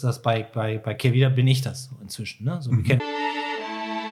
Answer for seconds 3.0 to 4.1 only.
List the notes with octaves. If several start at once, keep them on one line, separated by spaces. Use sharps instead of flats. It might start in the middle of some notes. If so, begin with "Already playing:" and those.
Already playing: D4 A4
A#5
A3 E4 A4 A5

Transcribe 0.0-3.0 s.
das bei, bei, bei Kehrwieder bin ich das so inzwischen. Ne? So, Wir kennen